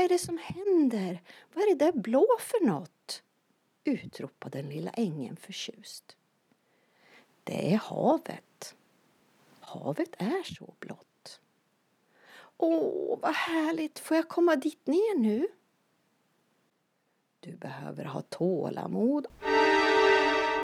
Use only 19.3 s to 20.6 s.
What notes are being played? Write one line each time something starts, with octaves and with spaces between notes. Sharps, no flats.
D4 D#4 G4 A4 E5 A#5